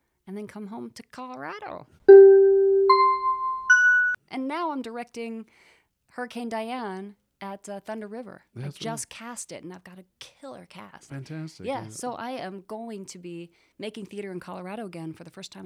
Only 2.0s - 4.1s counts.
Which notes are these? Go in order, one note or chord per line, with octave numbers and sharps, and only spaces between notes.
G4
C6
F#6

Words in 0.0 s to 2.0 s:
and then come home to Colorado.